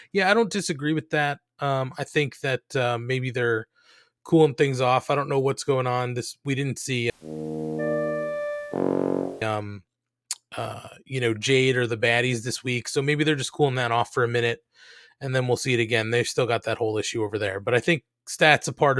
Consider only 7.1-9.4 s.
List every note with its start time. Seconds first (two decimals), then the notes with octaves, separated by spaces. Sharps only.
7.22 D#2
7.79 D5
8.72 F#1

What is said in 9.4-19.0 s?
Um, uh, you know, Jade or the baddies this week, so maybe they're just cooling that off for a minute and then we'll see it again. They've still got that whole issue over there. But I think Stat's a part